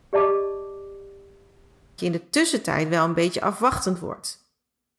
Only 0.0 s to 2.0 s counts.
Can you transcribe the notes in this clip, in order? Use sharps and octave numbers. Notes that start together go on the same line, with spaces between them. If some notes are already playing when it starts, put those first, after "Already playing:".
G4 D5 D#5 A5 D6